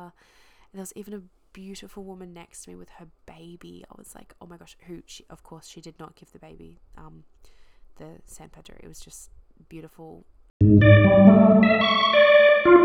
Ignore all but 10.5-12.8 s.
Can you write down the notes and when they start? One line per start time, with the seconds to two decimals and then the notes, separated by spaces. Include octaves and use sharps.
10.61 G#2
10.81 D5
11.04 G3
11.27 A3
11.63 E5
11.81 C#6
12.13 D5
12.65 F4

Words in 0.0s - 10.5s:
And there was even a beautiful woman next to me with her baby. I was like, oh my gosh, who she, of course, she did not give the baby. Um, the San Pedro. It was just beautiful